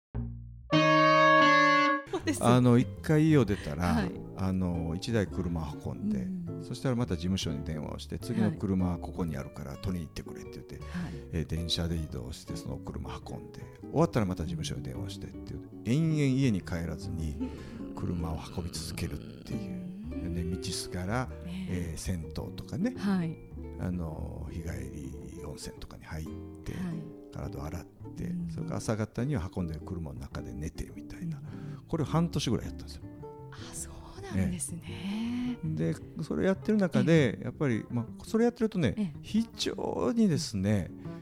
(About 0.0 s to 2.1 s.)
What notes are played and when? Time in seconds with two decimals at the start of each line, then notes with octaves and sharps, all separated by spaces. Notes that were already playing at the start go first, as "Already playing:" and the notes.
0.15 A#1
0.73 D#3 D#4 C#5
1.42 D4